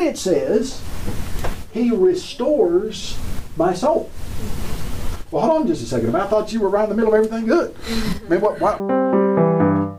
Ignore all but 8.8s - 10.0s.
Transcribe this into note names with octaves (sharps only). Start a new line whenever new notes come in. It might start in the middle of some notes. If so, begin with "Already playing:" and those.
Already playing: G3
C4
G3
E3
G2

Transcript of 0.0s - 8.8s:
it says, He restores my soul. Well, hold on just a second. I thought you were right in the middle of everything good. I mean, what, why,